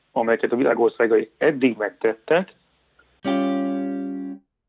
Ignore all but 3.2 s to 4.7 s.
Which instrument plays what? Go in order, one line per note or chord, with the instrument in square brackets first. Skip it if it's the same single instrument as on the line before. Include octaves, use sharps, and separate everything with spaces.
[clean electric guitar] G3 C#4 F4 G4